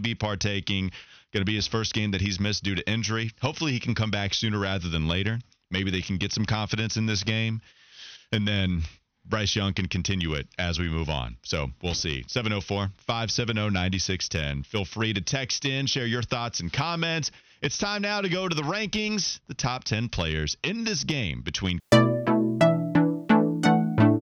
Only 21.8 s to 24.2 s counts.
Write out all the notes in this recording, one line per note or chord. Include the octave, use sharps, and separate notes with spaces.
B2 A3 E4 D5
B2 A3 E4
E3 D4 E5
E3 D4
E3 A3 D4
E3 A3 D4 F#5
A2 A3 D4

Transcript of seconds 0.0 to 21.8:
be partaking, going to be his first game that he's missed due to injury. Hopefully he can come back sooner rather than later. Maybe they can get some confidence in this game. And then Bryce Young can continue it as we move on. So we'll see. 704 570 9610. Feel free to text in, share your thoughts and comments. It's time now to go to the rankings, the top 10 players in this game between